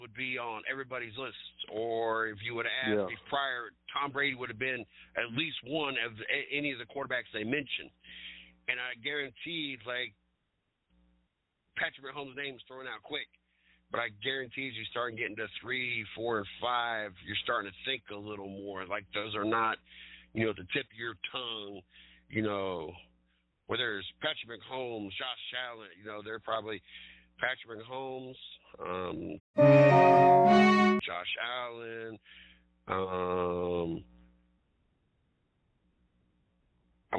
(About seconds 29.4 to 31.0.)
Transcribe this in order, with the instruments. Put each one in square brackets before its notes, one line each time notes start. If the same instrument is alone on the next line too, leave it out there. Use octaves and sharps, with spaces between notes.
[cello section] C#3 D#5 [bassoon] D4
[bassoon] F#3 [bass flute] F5
[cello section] G#3 F#4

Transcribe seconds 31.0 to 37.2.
Josh Allen, um, I